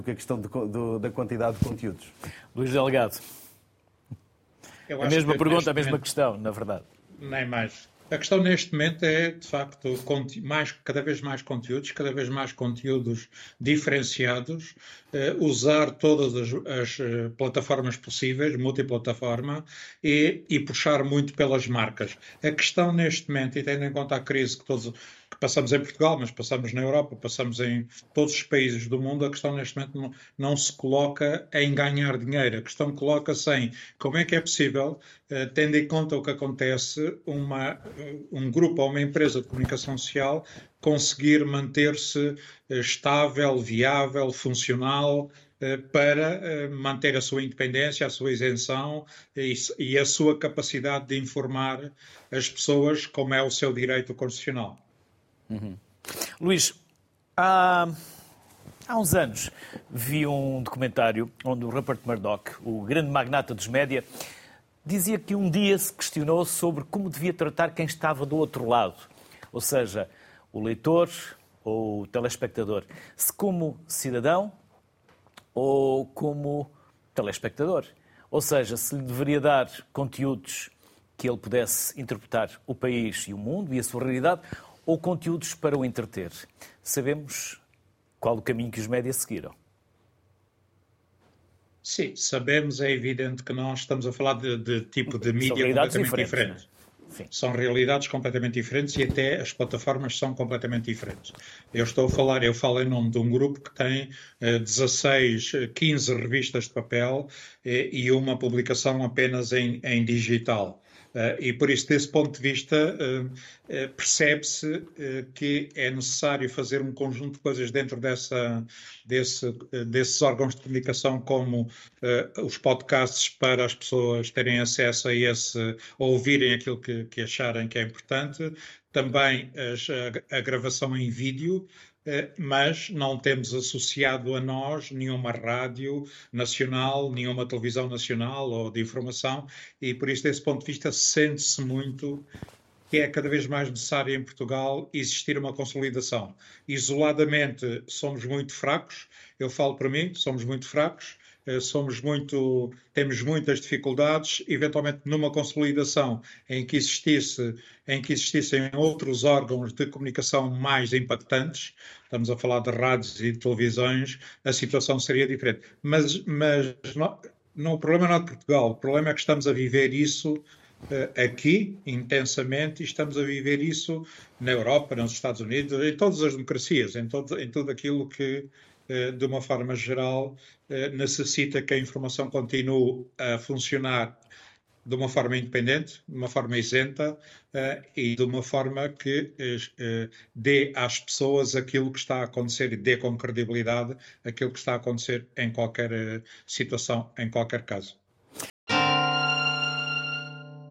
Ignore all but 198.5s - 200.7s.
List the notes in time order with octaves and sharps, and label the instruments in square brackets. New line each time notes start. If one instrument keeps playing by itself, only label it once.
[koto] D3 C4 A#4 [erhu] F6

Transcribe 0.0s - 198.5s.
que a questão de, do, da quantidade de conteúdos. Luís Delegado. A mesma pergunta, a mesma questão, na verdade. Nem mais. A questão neste momento é, de facto, mais, cada vez mais conteúdos, cada vez mais conteúdos diferenciados, eh, usar todas as, as, eh, plataformas possíveis, multiplataforma, e, e puxar muito pelas marcas. A questão neste momento, e tendo em conta a crise que todos passamos em Portugal, mas passamos na Europa, passamos em todos os países do mundo, a questão neste momento não, se coloca em ganhar dinheiro, a questão coloca-se em como é que é possível, eh, tendo em conta o que acontece, uma, eh, um grupo ou uma empresa de comunicação social conseguir manter-se eh, estável, viável, funcional, para manter a sua independência, a sua isenção e a sua capacidade de informar as pessoas como é o seu direito constitucional. Uhum. Luís, há, há uns anos vi um documentário onde o Rupert Murdoch, o grande magnata dos média, dizia que um dia se questionou sobre como devia tratar quem estava do outro lado, ou seja, o leitor ou o telespectador, se como cidadão ou como telespectador. Ou seja, se lhe deveria dar conteúdos que ele pudesse interpretar o país e o mundo e a sua realidade, ou conteúdos para o entreter. Sabemos qual o caminho que os médias seguiram. Sim, sabemos, é evidente que nós estamos a falar de, de tipo de mídia completamente diferente. É? São realidades completamente diferentes e até as plataformas são completamente diferentes. Eu estou a falar, eu falo em nome de um grupo que tem eh, 16, 15 revistas de papel eh, e uma publicação apenas em, em digital. E por isso, desse ponto de vista, percebe-se que é necessário fazer um conjunto de coisas dentro dessa, desse, desses órgãos de comunicação, como os podcasts, para as pessoas terem acesso a esse, ouvirem aquilo que, que acharem que é importante, também a, a, gravação em vídeo, eh, mas não temos associado a nós nenhuma rádio nacional, nenhuma televisão nacional ou de informação, e por isso, desse ponto de vista, sente-se muito que é cada vez mais necessário em Portugal existir uma consolidação. Isoladamente, somos muito fracos, eu falo para mim, somos muito fracos, eh, somos muito, temos muitas dificuldades, eventualmente numa consolidação em que existisse, em que existissem outros órgãos de comunicação mais impactantes, estamos a falar de rádios e de televisões, a situação seria diferente. Mas, mas não, não, o problema não é de Portugal, o problema é que estamos a viver isso aqui intensamente e estamos a viver isso na Europa, nos Estados Unidos, em todas as democracias, em, todo, em tudo aquilo que eh, de uma forma geral, eh, necessita que a informação continue a funcionar de uma forma independente, de uma forma isenta e de uma forma que dê às pessoas aquilo que está a acontecer e dê com credibilidade aquilo que está a acontecer em qualquer situação, em qualquer caso.